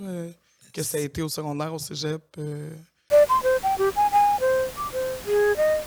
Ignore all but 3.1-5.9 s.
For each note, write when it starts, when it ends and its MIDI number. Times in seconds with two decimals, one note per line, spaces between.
3.11 3.23 74
3.29 3.41 84
3.43 3.57 72
3.63 3.77 79
3.78 3.89 67
3.96 4.11 80
4.12 4.40 80
4.40 4.63 72
4.77 4.91 86
4.92 5.14 72
5.26 5.56 68
5.57 5.75 75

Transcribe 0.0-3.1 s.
euh, que ça a été au secondaire, au cégep, euh,